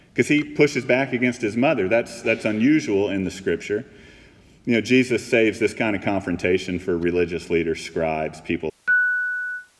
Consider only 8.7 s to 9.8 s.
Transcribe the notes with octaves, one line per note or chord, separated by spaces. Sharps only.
F#6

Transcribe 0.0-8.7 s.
because he pushes back against his mother. That's, that's unusual in the scripture. You know, Jesus saves this kind of confrontation for religious leaders, scribes, people